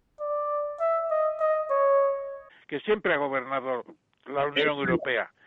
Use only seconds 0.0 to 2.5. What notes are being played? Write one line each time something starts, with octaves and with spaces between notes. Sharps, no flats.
D5
E5
D#5
D#5
C#5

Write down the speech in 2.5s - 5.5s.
que siempre ha gobernado la Unión Europea